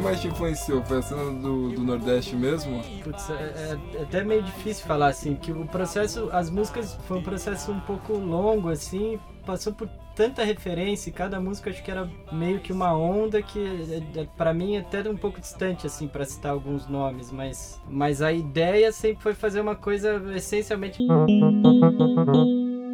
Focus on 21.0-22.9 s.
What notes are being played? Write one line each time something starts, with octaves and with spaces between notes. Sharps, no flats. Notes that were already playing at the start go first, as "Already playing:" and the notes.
Already playing: B3
E3
D#3
G#3
D#3
D#3 B3
E3
D#3 B3
E3
C#3
D#3 B3